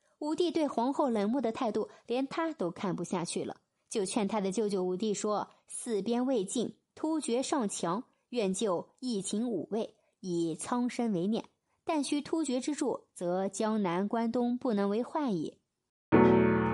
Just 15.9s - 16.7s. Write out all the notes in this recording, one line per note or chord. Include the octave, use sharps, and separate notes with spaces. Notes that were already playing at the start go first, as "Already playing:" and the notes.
E2 B2 F#3 A3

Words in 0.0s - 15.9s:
武帝对皇后冷漠的态度，连他都看不下去了，就劝他的舅舅武帝说：“四边未尽，突厥尚强，愿就义勤五位，以苍生为念。但需突厥之助，则江南、关东不能为患矣。”